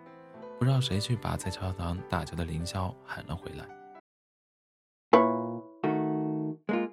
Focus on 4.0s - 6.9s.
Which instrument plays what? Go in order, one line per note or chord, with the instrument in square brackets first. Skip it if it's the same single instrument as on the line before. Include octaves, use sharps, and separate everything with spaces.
[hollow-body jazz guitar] A#2 [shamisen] E4 B4 C#5
[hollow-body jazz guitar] D#3 A3 F#4
G#3 A#3 F4